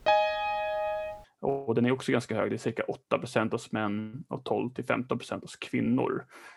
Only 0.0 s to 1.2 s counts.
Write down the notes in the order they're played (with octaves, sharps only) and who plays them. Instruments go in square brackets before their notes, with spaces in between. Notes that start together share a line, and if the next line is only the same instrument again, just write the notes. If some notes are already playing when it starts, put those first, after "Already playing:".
[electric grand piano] D#5 G#5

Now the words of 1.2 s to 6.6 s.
Och den är också ganska hög, det är cirka 8% hos män och 12 till 15% hos kvinnor.